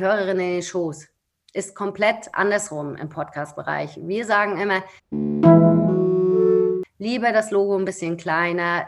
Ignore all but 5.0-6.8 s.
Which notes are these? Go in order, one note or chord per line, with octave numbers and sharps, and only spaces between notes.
D2
A#1 E3 G#3 E4
F#3
A4